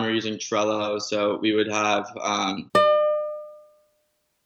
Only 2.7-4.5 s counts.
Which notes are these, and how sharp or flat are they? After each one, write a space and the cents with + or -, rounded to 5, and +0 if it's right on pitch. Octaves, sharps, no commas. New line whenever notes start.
D5 +45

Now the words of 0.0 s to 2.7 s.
we were using Trello, so we would have um,